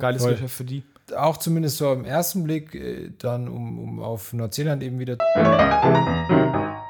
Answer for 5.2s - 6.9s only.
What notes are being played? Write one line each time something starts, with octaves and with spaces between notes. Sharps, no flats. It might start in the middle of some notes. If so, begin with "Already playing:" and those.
Already playing: E5
G2 E3 A3
C#5
D5
C#2 D#5
G#5
C3 E3 G#3 A5
A#5
E2
C3 D#3 F#3
G#1